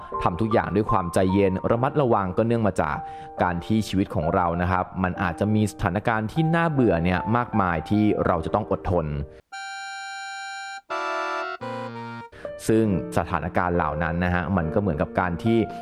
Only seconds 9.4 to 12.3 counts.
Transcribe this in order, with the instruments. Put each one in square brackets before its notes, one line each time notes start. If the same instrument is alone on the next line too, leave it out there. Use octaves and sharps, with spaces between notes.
[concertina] G5 F6
[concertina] E4 D5 A5 [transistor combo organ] F#4 E5 F5
[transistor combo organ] A#2 [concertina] C4 B4
[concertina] A#4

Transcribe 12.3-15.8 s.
ซึ่งสถานการณ์เหล่านั้นนะฮะมันก็เหมือนกับการที่